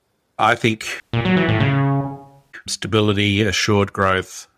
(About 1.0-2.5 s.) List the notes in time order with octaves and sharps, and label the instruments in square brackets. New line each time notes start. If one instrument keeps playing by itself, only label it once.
[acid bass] A#2
F#3
E3
A2
C#3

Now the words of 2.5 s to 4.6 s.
stability, assured growth.